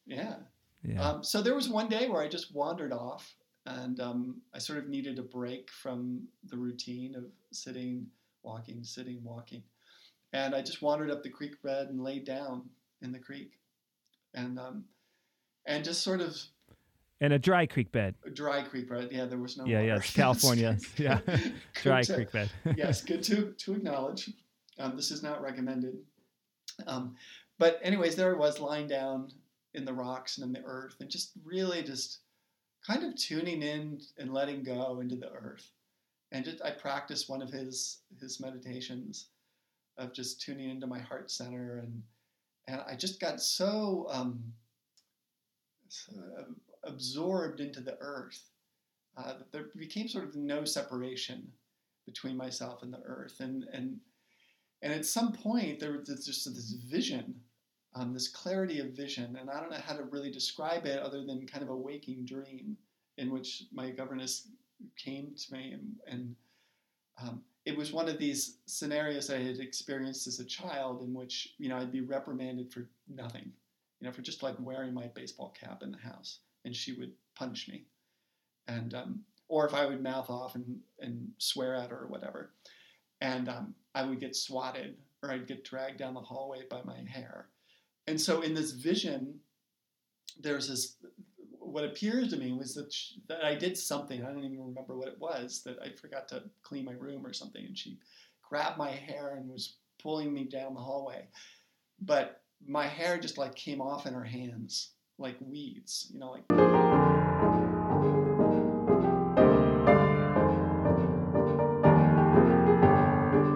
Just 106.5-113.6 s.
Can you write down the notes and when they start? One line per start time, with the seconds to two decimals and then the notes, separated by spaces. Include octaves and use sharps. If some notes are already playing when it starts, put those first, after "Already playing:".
Already playing: G#2 F3 A#3 D4
106.58 G#4 C5
106.74 G4 A#4
106.91 F1 F2 D3
107.39 A#1 G#2 F3
107.90 G1 G2 D3 G4 A#4
108.02 G#4
108.14 G#4
108.26 G#4
108.39 A#1 G#2 G3 A#3 D#4
108.87 C2 C3 F3 G#4
109.04 G4
109.37 D2 C3 G3 A#3 D4 C5 D#5
109.87 G2 D3 G#3 D4 D5 F5
110.36 F1 F2 D#3 G#3 C5 D#5
110.85 G1 F2 C3 A#4 D5
111.34 G2 D3 G3 A#3 A#4 D5
111.59 A#4 D5
111.83 F1 D#2 D#3 G3 A#4 D5
112.17 G4
112.33 F2 C3 F3 A#3 G#4
112.50 G4
112.66 G#4
112.82 G1 F2 C3 G3 G4
113.32 D3 G3 D4 G#4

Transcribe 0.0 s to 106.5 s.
Yeah. Yeah. Um, so there was one day where I just wandered off, and um, I sort of needed a break from the routine of sitting, walking, sitting, walking, and I just wandered up the creek bed and laid down in the creek, and um, and just sort of. In a dry creek bed. A dry creek bed. Yeah, there was no. Yeah, water. yeah, it's California. yeah, dry to, creek bed. yes, good to to acknowledge. Um, this is not recommended. Um, but anyways, there I was lying down in the rocks and in the earth, and just really just kind of tuning in and letting go into the earth. And just, I practiced one of his his meditations of just tuning into my heart center, and and I just got so, um, so absorbed into the earth uh, that there became sort of no separation between myself and the earth, and and and at some point there was just this vision um, this clarity of vision. And I don't know how to really describe it other than kind of a waking dream in which my governess came to me. And, and um, it was one of these scenarios I had experienced as a child in which, you know, I'd be reprimanded for nothing, you know, for just like wearing my baseball cap in the house. And she would punch me. And, um, or if I would mouth off and, and swear at her or whatever. And um, I would get swatted or I'd get dragged down the hallway by my hair and so in this vision, there's this what appears to me was that, she, that I did something. I don't even remember what it was. That I forgot to clean my room or something, and she grabbed my hair and was pulling me down the hallway. But my hair just like came off in her hands like weeds, you know, like